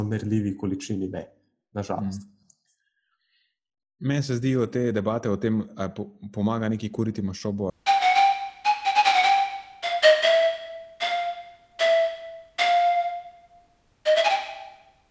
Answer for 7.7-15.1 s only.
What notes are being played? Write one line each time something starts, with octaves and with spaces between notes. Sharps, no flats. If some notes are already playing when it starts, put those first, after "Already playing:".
G5
F#5
G5
G#5
G5
G#5
G5
F#5
G5
F5
D#5
E5
F5
E5
F5
D#5
E5
G#5
G5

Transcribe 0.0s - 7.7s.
merljivi količini, ne, nažalost. Mm. Meni se zdijo te debate o tem, ali po, pomaga neki kuriti maščobo